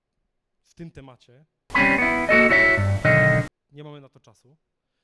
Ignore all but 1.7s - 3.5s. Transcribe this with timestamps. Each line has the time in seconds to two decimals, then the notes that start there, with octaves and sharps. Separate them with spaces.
1.74 G3 C4 C#4 G#5 B5
1.98 B3 E4
2.29 A#3 F#4 A4 D#5
2.50 E4 F#4 C#5 D#5 E5
2.77 G2
3.05 B1 D3 D#3 D#5